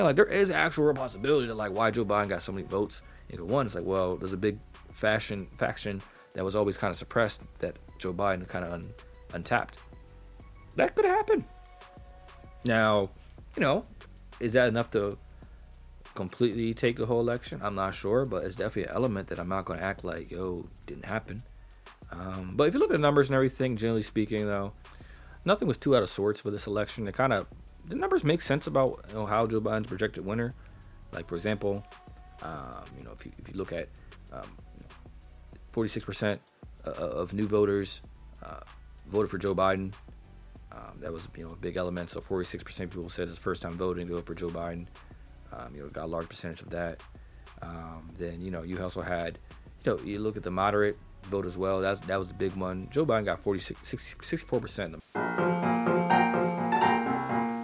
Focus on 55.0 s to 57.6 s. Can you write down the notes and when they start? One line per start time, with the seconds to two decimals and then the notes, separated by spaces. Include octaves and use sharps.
55.15 A#1
55.38 F3
55.62 A#2
55.86 F3
56.10 A#2 G5 A#5
56.34 F3
56.58 A#2
56.72 A5
56.81 A#2 G5 A#5
57.06 C2
57.29 A#2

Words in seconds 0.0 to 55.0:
Like there is actual possibility that like why Joe Biden got so many votes. And one, it's like well, there's a big fashion faction that was always kind of suppressed that Joe Biden kind of un, untapped. That could happen. Now, you know, is that enough to completely take the whole election. I'm not sure, but it's definitely an element that I'm not going to act like, yo, didn't happen. Um, but if you look at the numbers and everything, generally speaking, though, nothing was too out of sorts for this election. The kind of the numbers make sense about you know, how Joe Biden's projected winner. Like for example, um, you know if you if you look at um, 46% of new voters uh, voted for Joe Biden. Um, that was you know a big element. So 46% of people said it's first time voting to vote for Joe Biden. Um, you know, got a large percentage of that. Um, then you know, you also had, you know, you look at the moderate vote as well. That's that was the big one. Joe Biden got 46, 64 percent of